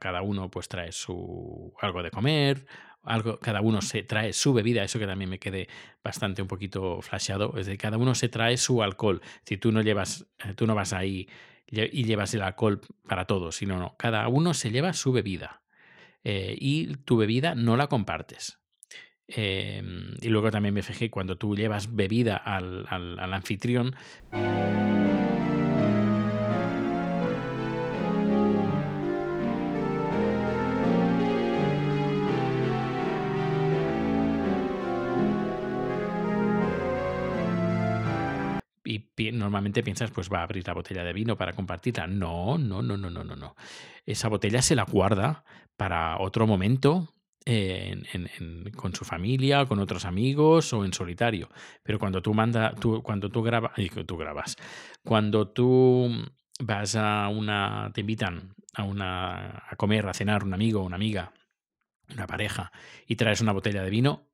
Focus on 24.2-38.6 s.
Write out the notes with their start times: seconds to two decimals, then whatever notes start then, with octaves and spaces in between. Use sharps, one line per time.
24.32 G#2 F3 G#3 B3 D4 F#5
25.03 F2 D3 G3 A#3 D4
25.40 E5
25.75 A2 E3 G#3 D#5
26.12 D#5
26.48 A#2 F3 A3 C#4 F5
27.20 C3 E3 A3 B4
27.57 A4
27.92 G#2 F3 G#3 C#4 G#4
28.29 G4
28.66 G2 D3 G3
29.01 F4
29.37 F2 D3 G3 A#3
29.74 A4
30.09 E2 B2 G#3 C4 A#4
30.46 A4
30.82 A#2 F3 A#3 C#4 G4
31.18 G#4
31.54 F#2 D3 G3 G#4
31.90 G#4
32.26 C3 E3 A3 G4
32.62 F#4
32.98 C3 D#3 G3 F#4
33.35 G4
33.71 E2 C#3 E3 A3 C#4
34.42 B2 G3 C4 F#4
34.79 F4
35.15 C3 E3 G#3 F#4
35.87 C3 F3 G#3 G#4
36.24 A#4
36.60 E2 C#3 F#3 B3 C5
36.95 C#5
37.32 A2 F3 A3 E5
37.68 F5
38.04 E2 C#3 E3 G3 G5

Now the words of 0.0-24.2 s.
cada uno pues trae su algo de comer, algo, cada uno se trae su bebida, eso que también me quedé bastante un poquito flasheado, es de cada uno se trae su alcohol. Si tú no llevas, eh, tú no vas ahí y llevas el alcohol para todos, sino no, cada uno se lleva su bebida eh, y tu bebida no la compartes. Em, y luego también me fijé, cuando tú llevas bebida al, al, al anfitrión,